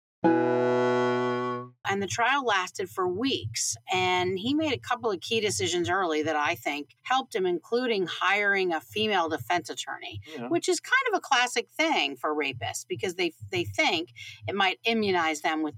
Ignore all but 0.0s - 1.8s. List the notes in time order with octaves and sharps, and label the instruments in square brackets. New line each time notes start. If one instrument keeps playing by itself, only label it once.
[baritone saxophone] B2 [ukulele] E4 B4 G#5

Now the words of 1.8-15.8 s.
and the trial lasted for weeks and he made a couple of key decisions early that i think helped him including hiring a female defense attorney yeah. which is kind of a classic thing for rapists because they they think it might immunize them with